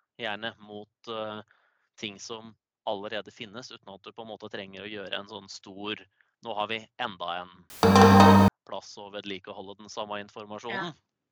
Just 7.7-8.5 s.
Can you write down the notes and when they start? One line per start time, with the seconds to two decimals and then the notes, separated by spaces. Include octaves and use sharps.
7.83 G2 A#3
7.96 C4
8.01 A#3
8.20 D#4